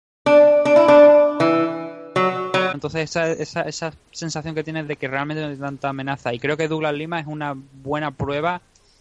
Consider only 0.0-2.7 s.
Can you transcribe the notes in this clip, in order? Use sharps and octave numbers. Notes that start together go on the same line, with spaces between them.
D4
D4
E4
D4
E3
F#3
F#3